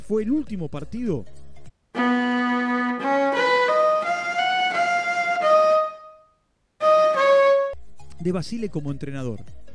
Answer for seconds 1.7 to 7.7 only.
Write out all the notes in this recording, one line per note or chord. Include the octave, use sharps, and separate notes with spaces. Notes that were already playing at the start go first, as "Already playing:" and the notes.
B3
C#4
B4
D#5
F5
F#5
F5
D#5
D#5
C#5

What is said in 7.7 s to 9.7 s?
de Basile como entrenador